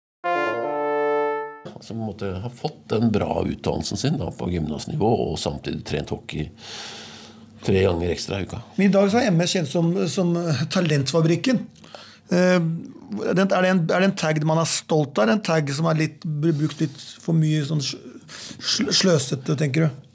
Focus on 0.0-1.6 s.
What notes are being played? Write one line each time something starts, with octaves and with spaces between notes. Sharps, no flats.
F3 F4
D3
A2
A#2
D3 A4